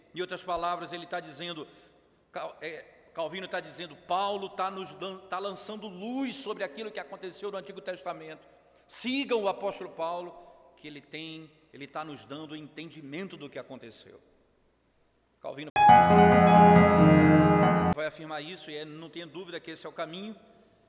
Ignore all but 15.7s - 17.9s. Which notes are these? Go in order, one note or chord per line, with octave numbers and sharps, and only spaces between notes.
G#5
F2 F#5
G#3
F#5
F2
G#5
G#3
F2
D#3
D#3
G#3
F2 F#5